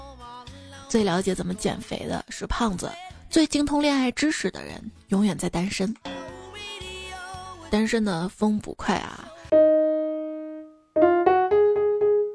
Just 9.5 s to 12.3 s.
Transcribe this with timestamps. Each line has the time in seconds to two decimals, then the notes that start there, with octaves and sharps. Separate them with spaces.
9.52 D#4
10.96 D#4
11.02 F4
11.26 F#4
11.51 G#4
11.76 G#4
12.01 G#4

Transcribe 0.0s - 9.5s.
最了解怎么减肥的是胖子，最精通恋爱知识的人永远在单身。单身的风不快啊，